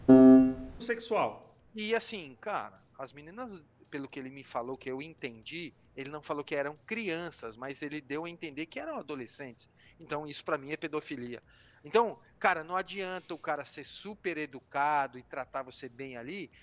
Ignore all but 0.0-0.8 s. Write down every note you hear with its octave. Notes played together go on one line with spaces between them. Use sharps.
C3